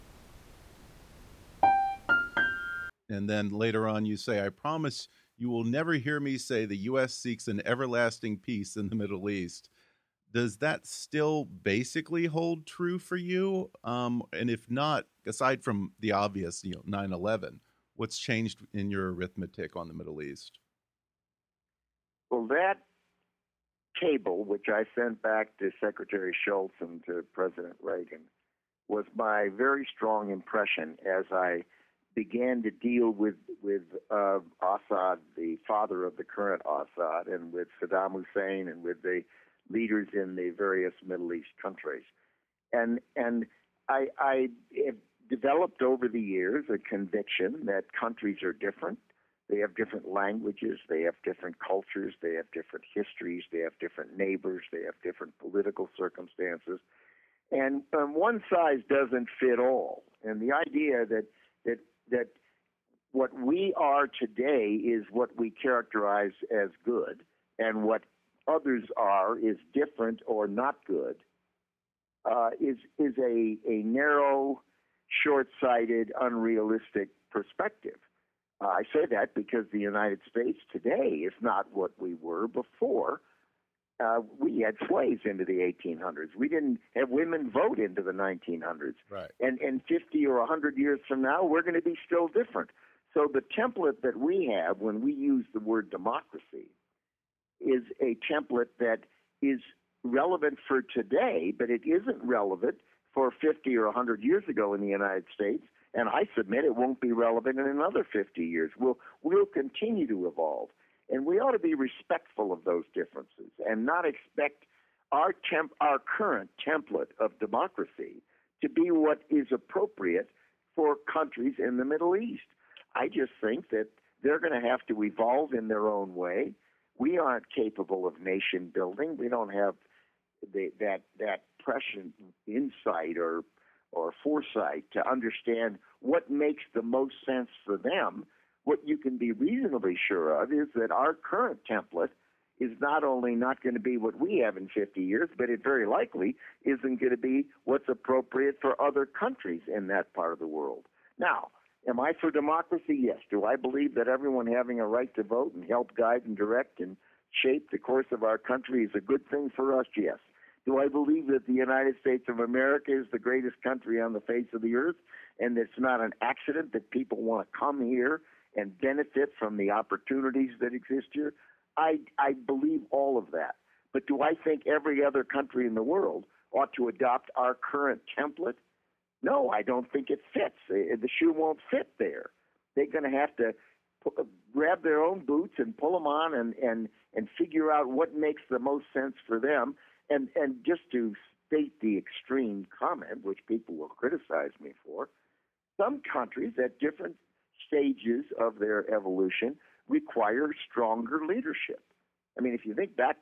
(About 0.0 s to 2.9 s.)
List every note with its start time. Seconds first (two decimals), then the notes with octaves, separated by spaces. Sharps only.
1.63 G5
2.09 F6
2.37 G6